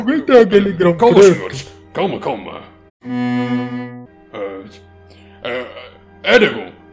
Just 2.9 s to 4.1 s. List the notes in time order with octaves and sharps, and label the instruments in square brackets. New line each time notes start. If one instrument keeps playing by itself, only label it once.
[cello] B2 B3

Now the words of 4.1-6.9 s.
Ah, é, Edegon,